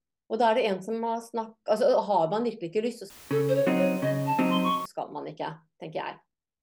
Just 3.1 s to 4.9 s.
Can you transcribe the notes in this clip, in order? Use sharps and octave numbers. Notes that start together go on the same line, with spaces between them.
C#3 A4
C5
C#5
F#3 C4 D#4
C#5
C#3 D#5
A5
F#3 C4 D#4
C6
C#6